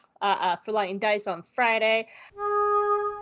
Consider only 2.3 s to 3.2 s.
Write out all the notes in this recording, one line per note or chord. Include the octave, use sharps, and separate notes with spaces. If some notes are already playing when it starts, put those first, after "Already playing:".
G#4